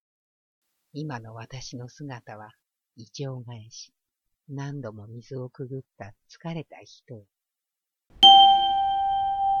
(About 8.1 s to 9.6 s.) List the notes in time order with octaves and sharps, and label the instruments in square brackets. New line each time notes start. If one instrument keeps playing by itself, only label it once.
[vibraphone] G5 [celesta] G7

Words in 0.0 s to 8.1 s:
今の私の姿は異常返し、何度も水をくぐった疲れた人。